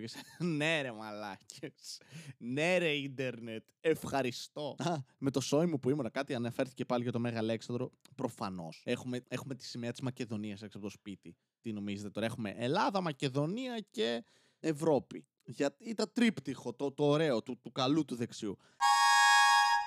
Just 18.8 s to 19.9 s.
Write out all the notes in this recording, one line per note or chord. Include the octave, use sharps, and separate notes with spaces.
G#5 A#5 C#6